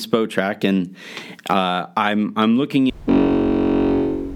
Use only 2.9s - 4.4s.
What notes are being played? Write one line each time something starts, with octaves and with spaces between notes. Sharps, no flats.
F#1